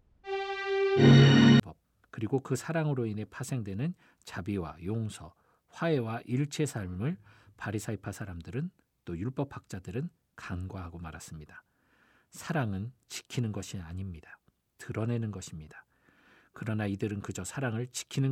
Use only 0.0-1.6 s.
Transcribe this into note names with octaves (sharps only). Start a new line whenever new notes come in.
G4
G#2 C#3 A#3 F4 F#6 A#6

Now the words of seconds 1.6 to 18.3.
법 그리고 그 사랑으로 인해 파생되는 자비와 용서, 화해와 일체 삶을 바리사이파 사람들은 또 율법학자들은 간과하고 말았습니다. 사랑은 지키는 것이 아닙니다. 드러내는 것입니다. 그러나 이들은 그저 사랑을 지키는